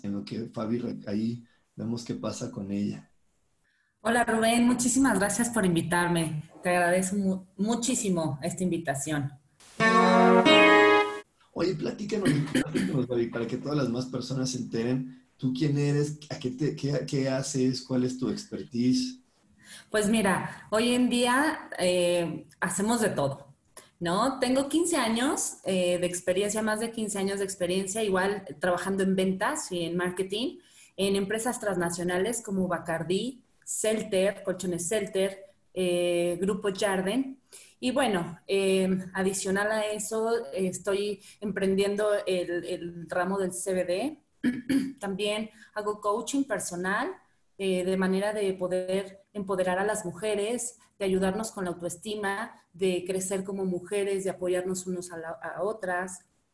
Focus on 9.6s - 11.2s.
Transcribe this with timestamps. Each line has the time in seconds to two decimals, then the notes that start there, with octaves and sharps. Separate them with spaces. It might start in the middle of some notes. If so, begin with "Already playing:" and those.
9.80 F#3 A3 A#3
10.45 A2 D#4 G#4